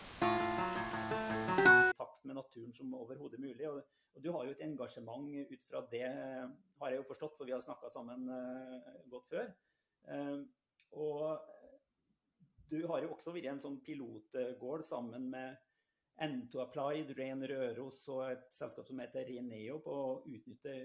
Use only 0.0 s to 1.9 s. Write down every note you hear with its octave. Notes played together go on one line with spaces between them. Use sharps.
A2 F4
A2
F#3
A2
A2
A3
A2
F#3
G4
B2 F#4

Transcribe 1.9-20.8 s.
takt med naturen som overhodet mulig. Og, og, du har jo et engasjement ut fra det, har jeg jo forstått, for vi har snakka sammen godt før. Og du har jo også vært en sånn pilotgård sammen med N2 Applied, Ren Røros og et selskap som heter Reneo på å utnytte